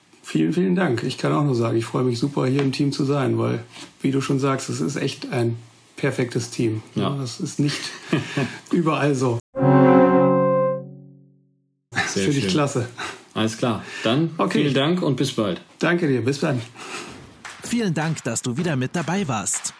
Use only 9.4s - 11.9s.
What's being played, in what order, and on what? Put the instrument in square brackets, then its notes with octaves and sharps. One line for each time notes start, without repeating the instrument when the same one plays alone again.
[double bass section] C#3 F#3 C4 [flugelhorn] C5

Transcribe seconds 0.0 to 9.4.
vielen, vielen Dank. Ich kann auch nur sagen, ich freue mich super, hier im Team zu sein, weil, wie du schon sagst, es ist echt ein perfektes Team. Ja. Das ist nicht überall so.